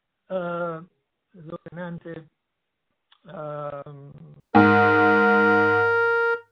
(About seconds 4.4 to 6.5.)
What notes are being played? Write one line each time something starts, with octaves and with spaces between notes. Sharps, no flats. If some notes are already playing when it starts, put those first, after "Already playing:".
G#2 A#4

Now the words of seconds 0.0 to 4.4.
äh, sogenannte ähm,